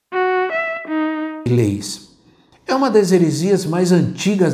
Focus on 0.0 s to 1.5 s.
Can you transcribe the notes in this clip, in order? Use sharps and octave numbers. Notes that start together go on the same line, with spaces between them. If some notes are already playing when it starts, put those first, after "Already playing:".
F#4
E5
D#4